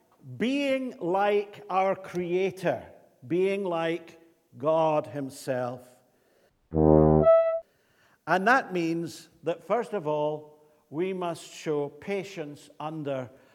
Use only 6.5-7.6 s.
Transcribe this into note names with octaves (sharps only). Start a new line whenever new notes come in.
D#2
E5